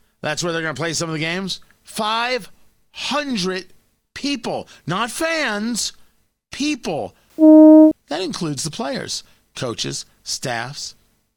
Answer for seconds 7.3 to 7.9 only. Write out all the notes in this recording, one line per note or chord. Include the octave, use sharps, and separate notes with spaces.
D#4